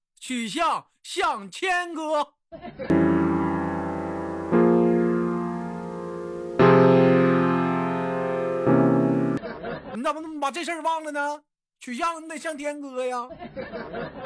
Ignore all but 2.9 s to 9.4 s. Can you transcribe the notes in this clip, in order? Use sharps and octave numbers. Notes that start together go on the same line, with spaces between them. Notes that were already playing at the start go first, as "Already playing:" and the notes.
Already playing: F2 E3 G3 C#4 E4
F3 A#3 F4 G#4
C3 F3 C4 F4 G#4
C3 E3 A#3 C#4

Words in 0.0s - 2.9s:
曲项向天歌。